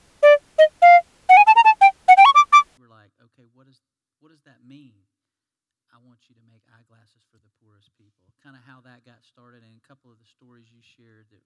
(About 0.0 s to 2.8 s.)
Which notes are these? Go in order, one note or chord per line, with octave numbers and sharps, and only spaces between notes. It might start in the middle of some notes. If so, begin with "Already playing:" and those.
D5
D#5
F5
F#5
G#5
A5
A#5
A5
G5
F#5
G5
C#6
D6
D6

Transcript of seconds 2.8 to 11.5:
were like, okay, what is what does that mean? I want you to make eyeglasses for the poorest people. Kind of how that got started, and a couple of the stories you shared that